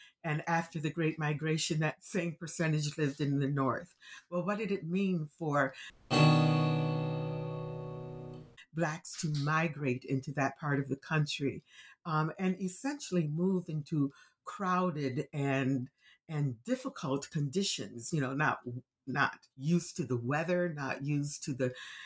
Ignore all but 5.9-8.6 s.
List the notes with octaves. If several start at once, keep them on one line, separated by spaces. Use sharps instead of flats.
B2 D#3 C#4 D4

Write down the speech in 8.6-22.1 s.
Blacks to migrate into that part of the country um, and essentially move into crowded and and difficult conditions? You know, not not used to the weather, not used to the